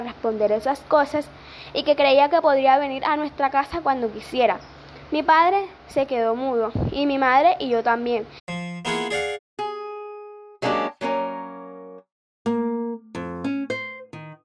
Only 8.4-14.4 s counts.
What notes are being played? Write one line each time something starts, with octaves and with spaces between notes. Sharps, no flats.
F3
A#3 B3 E4 F4 G#4 F#5
G#4 D5 F5 F#5
G#4
F#3 G#3 A#3 C#4 D4 G4
F#3 A#3 C#4 A#4
A#3
F2
C#4
C5
D#3